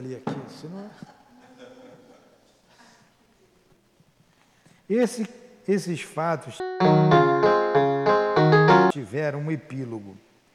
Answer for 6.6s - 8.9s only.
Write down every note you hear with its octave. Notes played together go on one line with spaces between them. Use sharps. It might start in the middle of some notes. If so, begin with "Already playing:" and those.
Already playing: F#4
D#3 F#3
C#3 F4
G#3 C4
C#3
G#3 C4
D#3 F#4
G#4
F#3 C#4 F4 A#4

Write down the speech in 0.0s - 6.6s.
ali aqui, senão. Esse esses fatos